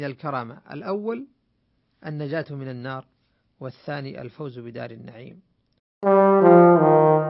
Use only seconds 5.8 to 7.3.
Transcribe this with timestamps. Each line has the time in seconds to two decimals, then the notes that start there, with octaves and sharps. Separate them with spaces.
6.04 G3
6.42 F3
6.79 D#3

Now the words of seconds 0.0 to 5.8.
الكرامة. الأول النجاة من النار والثاني الفوز بدار النعيم.